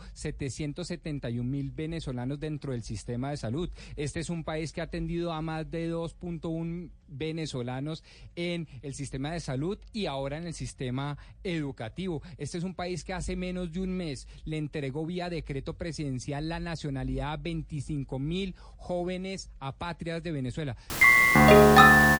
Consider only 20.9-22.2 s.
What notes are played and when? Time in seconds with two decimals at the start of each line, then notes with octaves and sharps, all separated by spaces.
21.01 C#6 B6 C7
21.35 D2
21.48 G#4 D#5
21.77 G5 D#6 E6 A6